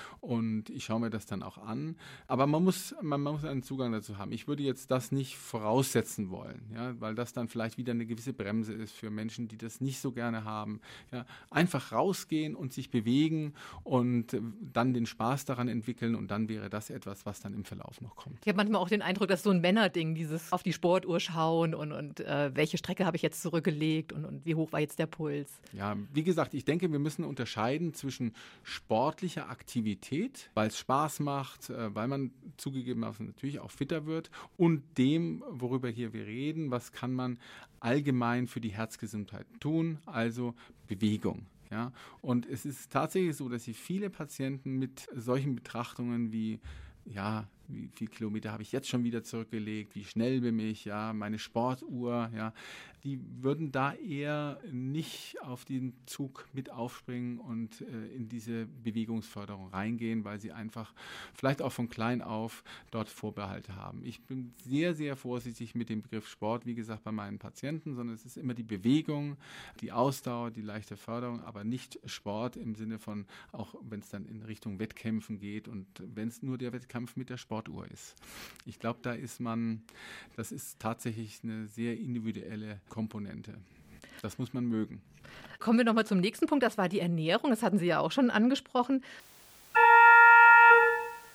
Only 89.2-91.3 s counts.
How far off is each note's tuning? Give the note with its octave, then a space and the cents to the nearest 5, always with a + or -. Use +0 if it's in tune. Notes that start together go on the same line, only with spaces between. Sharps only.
A#4 +0 A5 -15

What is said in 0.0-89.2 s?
und ich schaue mir das dann auch an. Aber man muss, man, man muss einen Zugang dazu haben. Ich würde jetzt das nicht voraussetzen wollen, ja, weil das dann vielleicht wieder eine gewisse Bremse ist für Menschen, die das nicht so gerne haben. Ja, einfach rausgehen und sich bewegen und dann den Spaß daran entwickeln und dann wäre das etwas, was dann im Verlauf noch kommt. Ich habe manchmal auch den Eindruck, dass so ein Männerding, dieses auf die Sportuhr schauen und, und äh, welche Strecke habe ich jetzt zurückgelegt und, und wie hoch war jetzt der Puls. Ja, wie gesagt, ich denke, wir müssen unterscheiden zwischen sportlicher Aktivität, weil es Spaß macht, äh, weil man man zugegebenermaßen natürlich auch fitter wird und dem, worüber hier wir reden, was kann man allgemein für die Herzgesundheit tun, also Bewegung. Ja, und es ist tatsächlich so, dass sie viele Patienten mit solchen Betrachtungen wie ja, wie viel Kilometer habe ich jetzt schon wieder zurückgelegt, wie schnell bin ich, ja, meine Sportuhr, ja, die würden da eher nicht auf den Zug mit aufspringen und äh, in diese Bewegungsförderung reingehen, weil sie einfach vielleicht auch von klein auf dort Vorbehalte haben. Ich bin sehr, sehr vorsichtig mit dem Begriff Sport, wie gesagt, bei meinen Patienten, sondern es ist immer die Bewegung, die Ausdauer, die leichte Förderung, aber nicht Sport im Sinne von, auch wenn es dann in Richtung Wettkämpfen geht und wenn es nur der Wettkampf mit der Sport Sportuhr ist. Ich glaube, da ist man, das ist tatsächlich eine sehr individuelle Komponente. Das muss man mögen. Kommen wir nochmal zum nächsten Punkt. Das war die Ernährung. Das hatten Sie ja auch schon angesprochen.